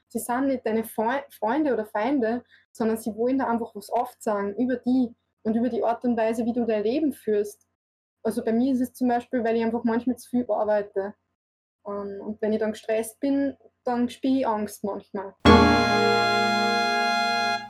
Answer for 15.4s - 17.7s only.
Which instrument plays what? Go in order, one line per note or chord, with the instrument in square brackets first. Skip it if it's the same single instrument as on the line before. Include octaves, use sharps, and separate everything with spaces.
[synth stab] E2 D4 C#6 [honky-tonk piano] A#2 G#3 A#3 [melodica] F5 G#5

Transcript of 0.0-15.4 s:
Sie sind nicht deine Fe Freunde oder Feinde, sondern sie wollen da einfach was aufzeigen über die und über die Art und Weise, wie du dein Leben führst. Also bei mir ist es zum Beispiel, weil ich einfach manchmal zu viel arbeite. Ähm, und wenn ich dann gestresst bin, dann spiele ich Angst manchmal.